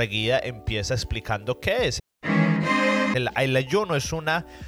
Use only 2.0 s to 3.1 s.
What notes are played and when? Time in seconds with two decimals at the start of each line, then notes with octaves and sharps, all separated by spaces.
2.23 D#3 E3 G#3 C#4
2.63 G#3 C4 D4 C5 D#5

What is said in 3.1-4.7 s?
El ayuno es una